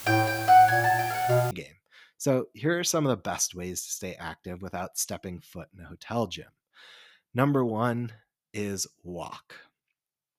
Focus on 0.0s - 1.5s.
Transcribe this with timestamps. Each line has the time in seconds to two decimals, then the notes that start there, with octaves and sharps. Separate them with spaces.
0.06 A2 G5
0.27 G5
0.48 F#5
0.68 A#2 G#5
0.84 A5
0.99 G5
1.10 F5
1.14 F#5
1.29 B2 F5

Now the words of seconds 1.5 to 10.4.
game. So, here are some of the best ways to stay active without stepping foot in a hotel gym. Number one is walk.